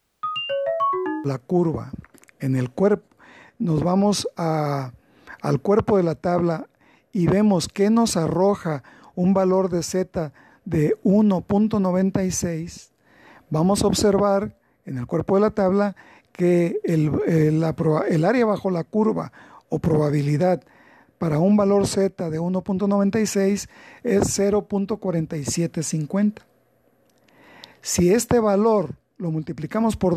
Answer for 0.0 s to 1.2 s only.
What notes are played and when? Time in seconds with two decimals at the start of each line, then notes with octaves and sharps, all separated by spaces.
0.23 D#6
0.36 F7
0.49 C#5
0.66 E5
0.80 C#6
0.93 F#4
1.06 D#4